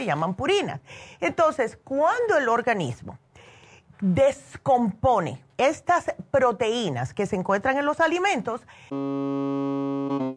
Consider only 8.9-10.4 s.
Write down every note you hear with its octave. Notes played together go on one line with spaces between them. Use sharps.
C#3
C#3
C3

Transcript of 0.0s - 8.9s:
llaman purinas. Entonces, cuando el organismo descompone estas proteínas que se encuentran en los alimentos,